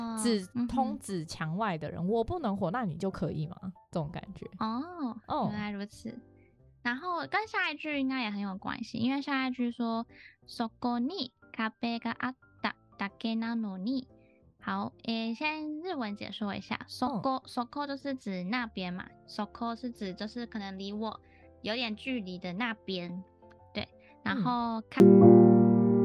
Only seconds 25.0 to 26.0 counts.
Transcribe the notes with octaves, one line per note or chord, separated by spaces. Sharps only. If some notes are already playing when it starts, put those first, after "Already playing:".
Already playing: A#2 G3
A#2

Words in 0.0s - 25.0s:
只通指墙外的人，嗯、哼我不能活，那你就可以吗？这种感觉哦哦，原来如此。然后跟下一句应该也很有关系，因为下一句说“そこに壁があっただけなのに”。好，诶，先日文解说一下，“そこ”“そこ”就是指那边嘛，“そこ”是指就是可能离我有点距离的那边。对，然后“